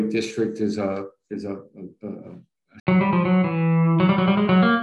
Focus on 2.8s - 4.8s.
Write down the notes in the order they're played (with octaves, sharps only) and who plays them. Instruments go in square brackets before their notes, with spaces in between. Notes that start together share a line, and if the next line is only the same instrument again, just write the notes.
[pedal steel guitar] F#3
G3
F3
F#3
E3
F#3
G3
F#3
G3
G#3
F#3
A#3